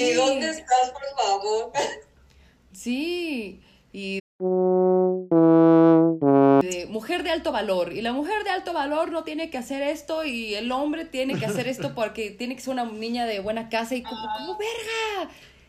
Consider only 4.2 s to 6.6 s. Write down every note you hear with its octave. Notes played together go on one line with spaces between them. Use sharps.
F#3
E3
C#3